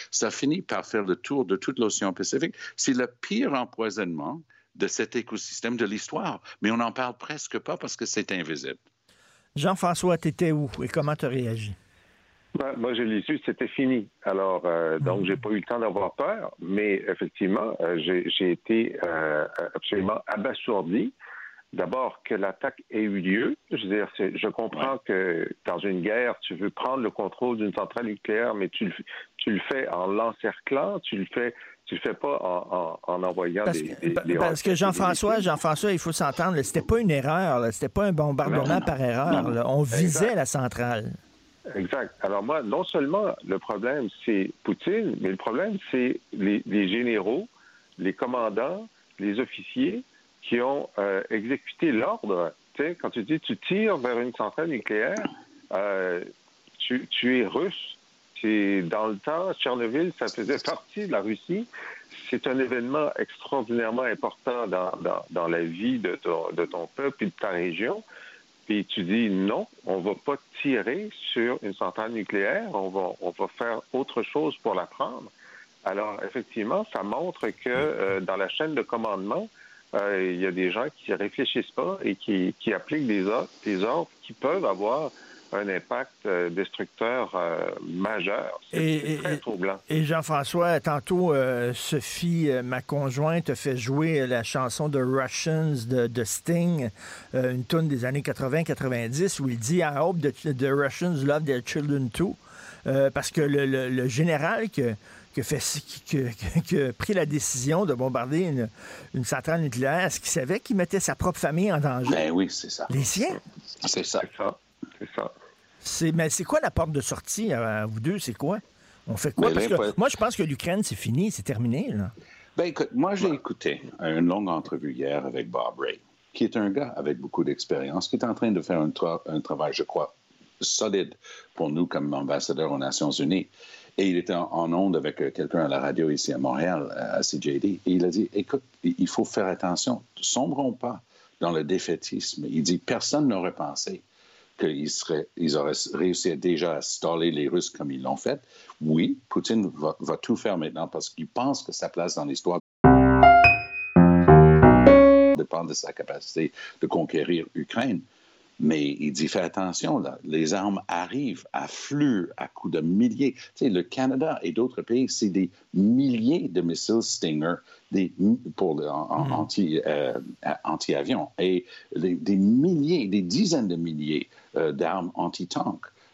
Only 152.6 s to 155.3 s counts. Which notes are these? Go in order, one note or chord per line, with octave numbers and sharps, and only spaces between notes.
C2
F5
D#7
F2
D#2
B1
C#4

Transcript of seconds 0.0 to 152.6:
Ça finit par faire le tour de tout l'océan Pacifique. C'est le pire empoisonnement de cet écosystème de l'histoire, mais on n'en parle presque pas parce que c'est invisible. Jean-François, tu étais où et comment tu as réagi? Ben, moi, je l'ai su, c'était fini. Alors, euh, donc, j'ai pas eu le temps d'avoir peur, mais effectivement, euh, j'ai été euh, absolument abasourdi. D'abord, que l'attaque ait eu lieu. Je veux dire, je comprends que dans une guerre, tu veux prendre le contrôle d'une centrale nucléaire, mais tu, tu le fais en l'encerclant, tu le fais tu le fais pas en, envoyant parce des, Parce que Jean-François, Jean-François, il faut s'entendre, c'était pas une erreur, c'était pas un bombardement par erreur. On visait la centrale. Exact. Alors moi, non seulement le problème, c'est Poutine, mais le problème, c'est les, généraux, les commandants, les officiers qui ont euh, exécuté l'ordre. Tu sais, quand tu dis tu tires vers une centrale nucléaire, euh, tu, tu es russe, c'est dans le temps, Tchernobyl, ça faisait partie de la Russie. C'est un événement extraordinairement important dans, dans, dans la vie de ton, de ton peuple et de ta région. Puis tu dis non, on va pas tirer sur une centrale nucléaire, on va, on va faire autre chose pour la prendre. Alors effectivement, ça montre que euh, dans la chaîne de commandement, euh, il y a des gens qui réfléchissent pas et qui, qui appliquent des ordres, des ordres qui peuvent avoir un impact euh, destructeur euh, majeur. C'est très troublant. Et Jean-François, tantôt, euh, Sophie, ma conjointe, fait jouer la chanson de Russians de, Sting, une tune des années 80-90, où il dit I hope the, the Russians love their children too. euh, parce que le, le- le général qui, a- qui a fait, qui, qui- qui a pris la décision de bombarder une, une centrale nucléaire, est-ce qu'il savait qu'il mettait sa propre famille en danger? Ben oui, c'est ça. Les siens? C'est ça. C'est ça. C'est ça. C'est, mais c'est quoi la porte de sortie à, vous deux? C'est quoi? On fait quoi? Mais Parce que l'impo- moi, je pense que l'Ukraine, c'est fini, c'est terminé. Là. Ben écoute, moi j'ai écouté une longue entrevue hier avec Bob Ray, qui est un gars avec beaucoup d'expérience, qui est en train de faire un, tra- un travail, je crois, solide pour nous comme ambassadeur aux Nations Unies. Et il était en, en onde avec euh, quelqu'un à la radio ici à Montréal, à CJD, et il a dit, écoute, il faut faire attention, sombrons pas dans le défaitisme. Il dit, personne n'aurait pensé qu'ils seraient, ils auraient réussi à déjà à staller les Russes comme ils l'ont fait. Oui, Poutine va, va tout faire maintenant parce qu'il pense que sa place dans l'histoire